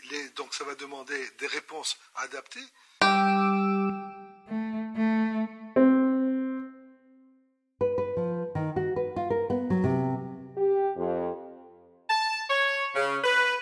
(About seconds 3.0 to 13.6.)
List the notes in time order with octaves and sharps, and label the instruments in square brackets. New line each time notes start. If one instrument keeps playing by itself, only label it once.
[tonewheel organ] G3 D6 E6 [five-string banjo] G4
[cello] A3
A3
[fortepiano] C4
[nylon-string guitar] B4
B4
F3
D#3
F#4
B4
F4
A#4
B3
F#3
C3
[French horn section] G4
F2
[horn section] A5
C#5
C#3
B4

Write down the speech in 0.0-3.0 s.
donc ça va demander des réponses adaptées